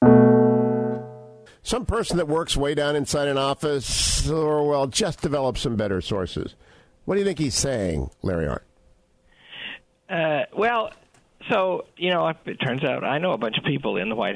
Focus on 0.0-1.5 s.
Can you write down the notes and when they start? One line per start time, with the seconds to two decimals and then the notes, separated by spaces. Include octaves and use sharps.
0.02 B2 A3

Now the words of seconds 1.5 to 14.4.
Some person that works way down inside an office, or well, just develop some better sources. What do you think he's saying, Larry Arnn? Uh, well, so you know, it turns out I know a bunch of people in the White